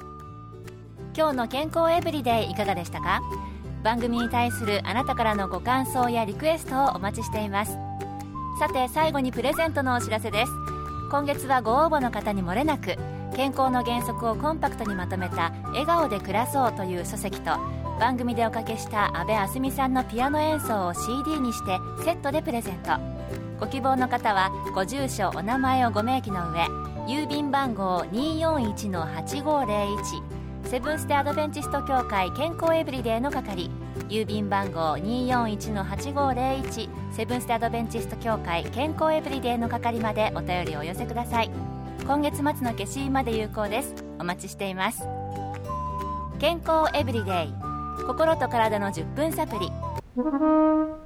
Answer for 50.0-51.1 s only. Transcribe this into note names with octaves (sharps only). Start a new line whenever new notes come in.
B3
D#4
C#4
D#4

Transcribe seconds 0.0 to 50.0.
今日の健康エブリデイいかがでしたか？番組に対するあなたからのご感想やリクエストをお待ちしています。さて最後にプレゼントのお知らせです。今月はご応募の方にもれなく健康の原則をコンパクトにまとめた「笑顔で暮らそう」という書籍と 番組でおかけした阿部あすみさんのピアノ演奏を CD にしてセットでプレゼント。ご希望の方はご住所お名前をご明記の上 郵便番号241-8501セブンステ・アドベンチスト協会健康エブリデイの係 郵便番号241-8501セブンステ・アドベンチスト協会健康エブリデイの係までお便りをお寄せください。今月末の消印まで有効です。お待ちしています。健康エブリデイ 心と体の10分サプリ